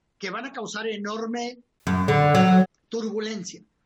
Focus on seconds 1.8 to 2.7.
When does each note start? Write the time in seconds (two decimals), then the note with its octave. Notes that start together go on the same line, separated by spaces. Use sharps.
1.87 F#2
2.08 D3
2.35 F#3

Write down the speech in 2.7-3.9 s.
turbulencia.